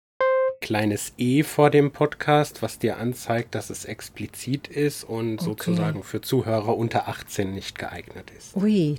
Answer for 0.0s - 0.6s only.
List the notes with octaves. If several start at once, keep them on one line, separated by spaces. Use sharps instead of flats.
C5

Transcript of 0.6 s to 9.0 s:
kleines E vor dem Podcast, was dir anzeigt, dass es explizit ist und okay. sozusagen für Zuhörer unter 18 nicht geeignet ist. Ui,